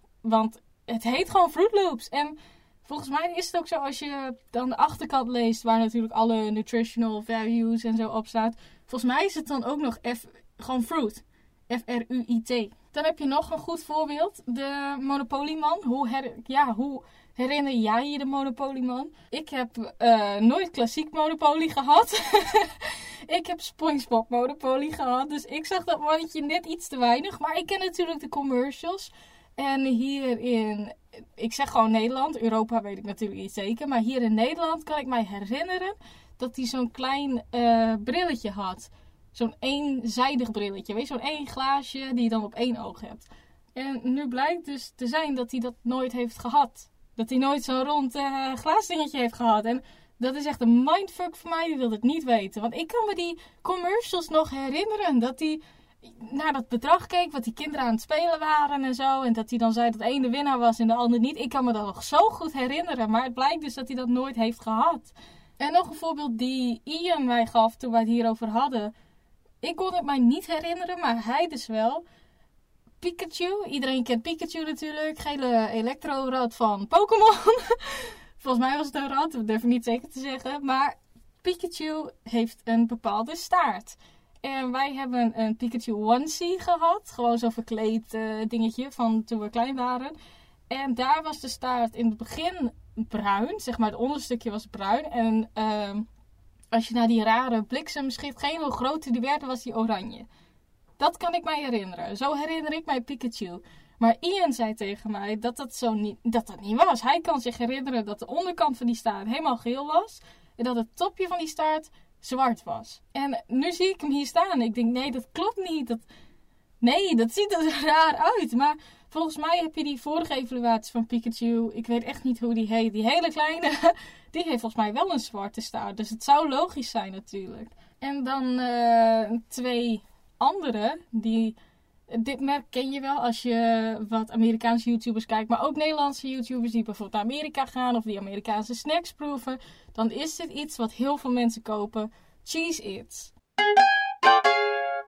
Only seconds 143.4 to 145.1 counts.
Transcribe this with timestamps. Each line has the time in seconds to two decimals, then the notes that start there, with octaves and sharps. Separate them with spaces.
143.58 G#4
143.77 G5 G#5
144.23 F4 A4 D5 G5
144.44 G#4 C#5 F5 G#5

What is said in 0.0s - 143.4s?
Want het heet gewoon Fruit Loops. En Volgens mij is het ook zo als je dan de achterkant leest, waar natuurlijk alle nutritional values en zo op staat. Volgens mij is het dan ook nog F, gewoon fruit. F-R-U-I-T. Dan heb je nog een goed voorbeeld. De Monopoly-man. Hoe, her, ja, hoe herinner jij je de Monopoly-man? Ik heb uh, nooit klassiek Monopoly gehad. ik heb SpongeBob Monopoly gehad. Dus ik zag dat mannetje net iets te weinig. Maar ik ken natuurlijk de commercials. En hier in, ik zeg gewoon Nederland, Europa weet ik natuurlijk niet zeker, maar hier in Nederland kan ik mij herinneren dat hij zo'n klein uh, brilletje had. Zo'n eenzijdig brilletje, weet je, zo'n één glaasje die je dan op één oog hebt. En nu blijkt dus te zijn dat hij dat nooit heeft gehad. Dat hij nooit zo'n rond uh, glaasdingetje heeft gehad. En dat is echt een mindfuck voor mij, die wil het niet weten. Want ik kan me die commercials nog herinneren. Dat hij naar dat bedrag keek, wat die kinderen aan het spelen waren en zo. En dat hij dan zei dat de ene winnaar was en de ander niet. Ik kan me dat nog zo goed herinneren. Maar het blijkt dus dat hij dat nooit heeft gehad. En nog een voorbeeld die Ian mij gaf toen wij het hierover hadden. Ik kon het mij niet herinneren, maar hij dus wel. Pikachu. Iedereen kent Pikachu natuurlijk. Gele elektrorad van Pokémon. Volgens mij was het een rat, dat durf ik niet zeker te zeggen. Maar Pikachu heeft een bepaalde staart. En wij hebben een Pikachu onesie gehad. Gewoon zo'n verkleed uh, dingetje van toen we klein waren. En daar was de staart in het begin bruin. Zeg maar, het onderstukje was bruin. En uh, als je naar die rare bliksemschicht ging, hoe groter die werd, was die oranje. Dat kan ik mij herinneren. Zo herinner ik mij Pikachu. Maar Ian zei tegen mij dat dat, zo niet, dat dat niet was. Hij kan zich herinneren dat de onderkant van die staart helemaal geel was. En dat het topje van die staart zwart was. En nu zie ik hem hier staan. Ik denk, nee, dat klopt niet. Dat... Nee, dat ziet er raar uit. Maar volgens mij heb je die vorige evaluatie van Pikachu. Ik weet echt niet hoe die heet. Die hele kleine. Die heeft volgens mij wel een zwarte staart. Dus het zou logisch zijn natuurlijk. En dan uh, twee andere. Die. Dit merk ken je wel als je wat Amerikaanse YouTubers kijkt, maar ook Nederlandse YouTubers die bijvoorbeeld naar Amerika gaan of die Amerikaanse snacks proeven. Dan is dit iets wat heel veel mensen kopen: Cheese Its.